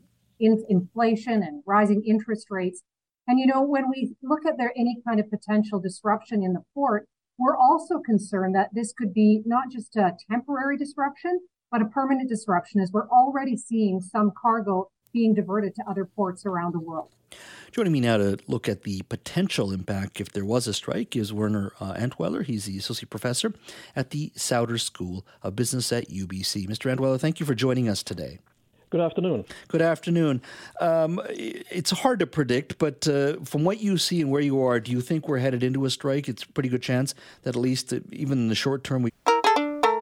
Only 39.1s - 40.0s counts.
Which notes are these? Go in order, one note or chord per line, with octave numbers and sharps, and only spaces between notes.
E4 A#4
G#4 A4
D4
A3 A#4